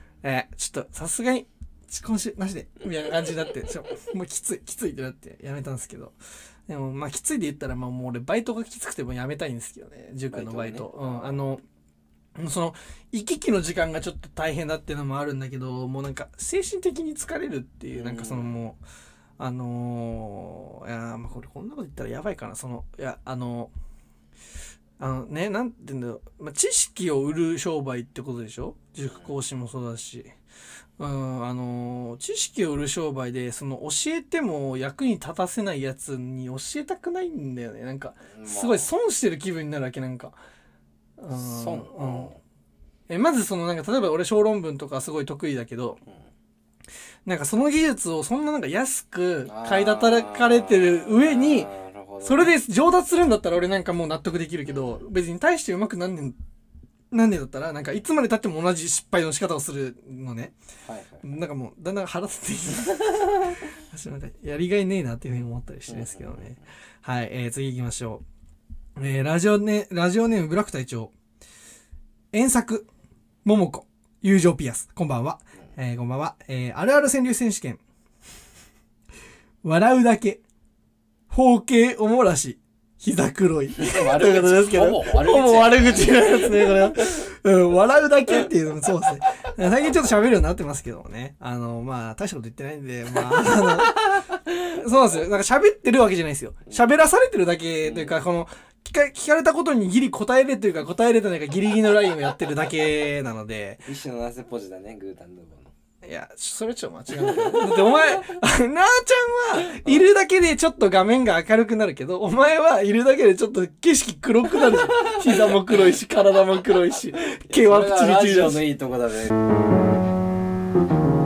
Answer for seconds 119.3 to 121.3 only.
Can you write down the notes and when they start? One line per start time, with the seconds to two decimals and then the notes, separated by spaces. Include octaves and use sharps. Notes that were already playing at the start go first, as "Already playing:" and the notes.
Already playing: A2 A3
119.49 G#2 G#3
119.71 F#2 F#3
120.75 F2 F3
120.90 D#2 D#3
121.04 C#3